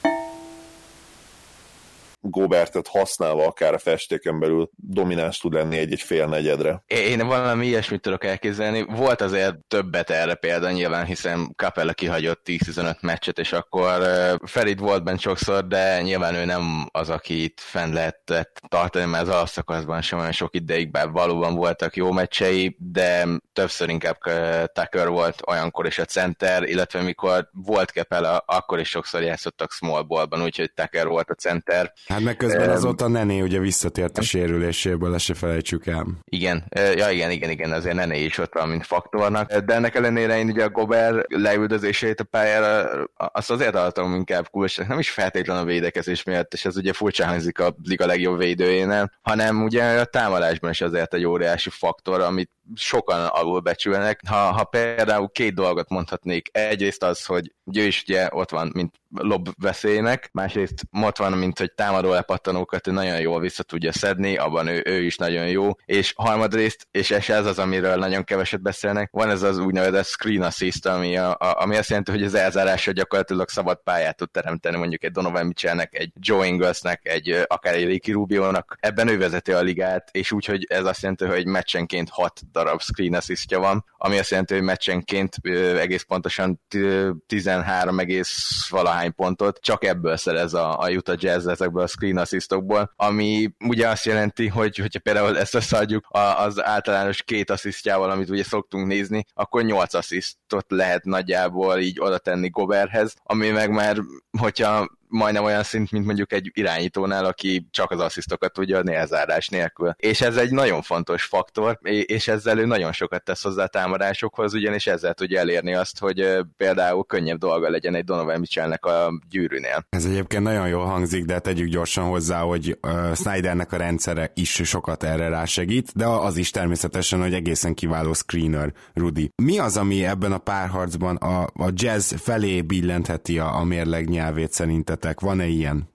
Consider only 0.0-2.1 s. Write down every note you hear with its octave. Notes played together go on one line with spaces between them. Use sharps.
E4 E5 G5